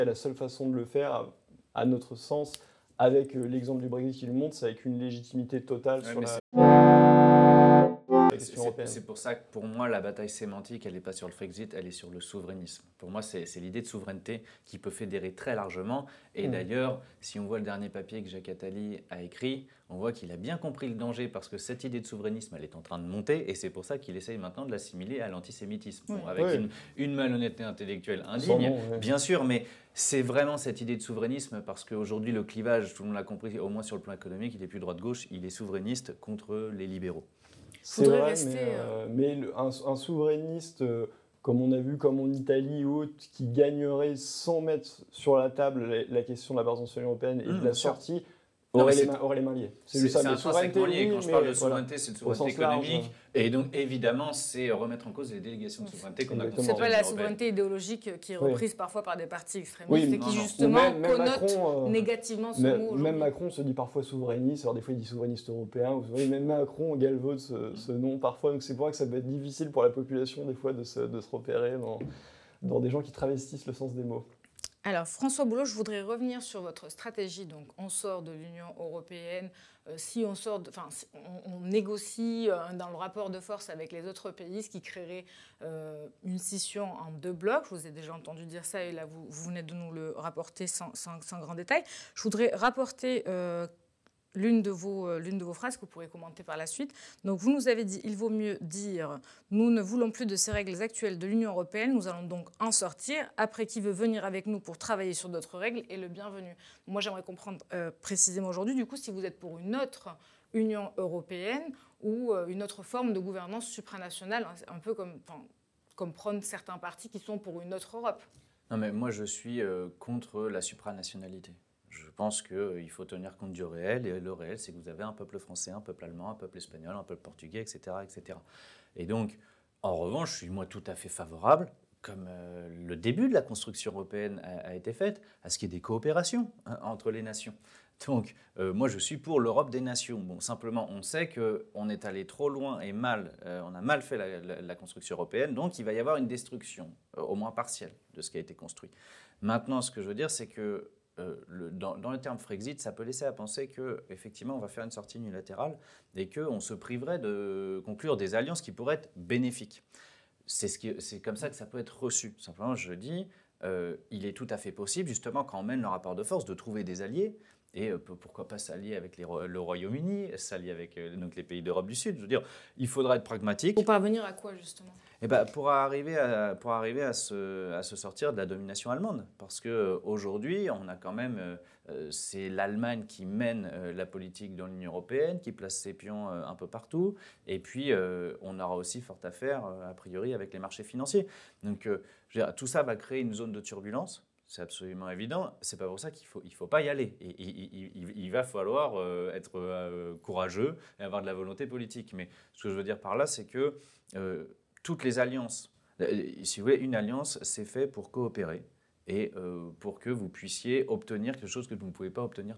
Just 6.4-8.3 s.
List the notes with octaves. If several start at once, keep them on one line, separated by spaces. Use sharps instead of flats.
D3 F3 B3
F3 C4 G4